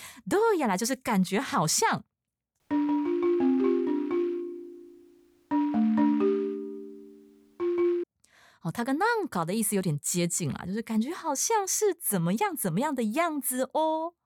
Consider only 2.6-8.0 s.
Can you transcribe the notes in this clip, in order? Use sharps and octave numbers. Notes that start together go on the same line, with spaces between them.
D4
D4
F4
F4
C4
G4
F4
D4
F4
D4
A3
D4
G4
F4
F4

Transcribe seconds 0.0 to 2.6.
どうやら就是感觉好像，